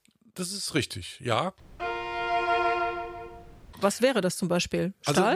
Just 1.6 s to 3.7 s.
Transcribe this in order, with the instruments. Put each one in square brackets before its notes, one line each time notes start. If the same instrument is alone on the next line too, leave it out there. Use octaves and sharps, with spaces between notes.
[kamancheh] F4 A#4